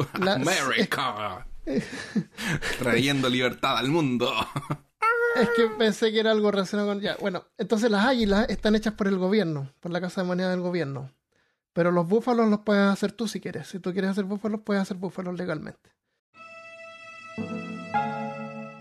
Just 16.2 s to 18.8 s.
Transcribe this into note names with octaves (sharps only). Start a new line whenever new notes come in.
E5
G#2 F3 A3 B3
D3 A3 C#5 F5 G#5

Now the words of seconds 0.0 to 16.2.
Las- América. Trayendo libertad al mundo. Es que pensé que era algo relacionado con. Ya, bueno, entonces las águilas están hechas por el gobierno, por la Casa de Moneda del gobierno. Pero los búfalos los puedes hacer tú si quieres. Si tú quieres hacer búfalos, puedes hacer búfalos legalmente.